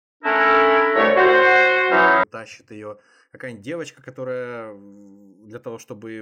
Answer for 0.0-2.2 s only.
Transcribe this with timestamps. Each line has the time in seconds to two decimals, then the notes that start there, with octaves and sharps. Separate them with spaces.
0.24 A3 C#4 D4 E4 A#4
0.94 C2 A3 C#5
1.15 F#4 C5
1.91 E3 F#3 C#4 D#4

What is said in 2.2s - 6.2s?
тащит ее. Какая-нибудь девочка, которая для того, чтобы